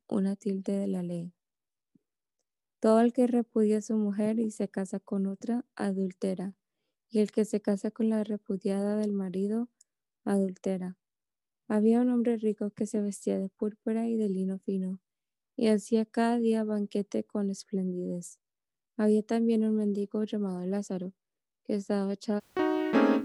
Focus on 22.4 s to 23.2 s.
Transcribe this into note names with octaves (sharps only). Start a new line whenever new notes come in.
D#4 F#4
A3 A#3 C4 C#4 D#4 G#4